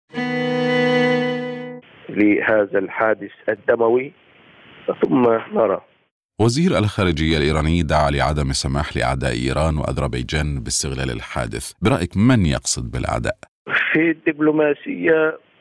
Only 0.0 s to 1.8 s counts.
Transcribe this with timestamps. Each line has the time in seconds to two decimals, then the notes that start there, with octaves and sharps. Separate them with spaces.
0.14 D#3 B3 B4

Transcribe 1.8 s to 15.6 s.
لهذا الحادث الدموي. ثم نرى. وزير الخارجية الإيراني دعا لعدم السماح لأعداء إيران وأذربيجان باستغلال الحادث برأيك من يقصد بالأعداء؟ في الدبلوماسية